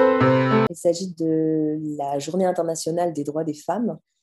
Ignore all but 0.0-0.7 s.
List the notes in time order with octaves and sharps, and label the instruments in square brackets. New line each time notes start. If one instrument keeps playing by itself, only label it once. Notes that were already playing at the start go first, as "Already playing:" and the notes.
Already playing: [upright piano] C4 [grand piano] A4 B4 C5
[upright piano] C3
A3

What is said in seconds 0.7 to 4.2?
Il s'agit de la Journée internationale des droits des femmes.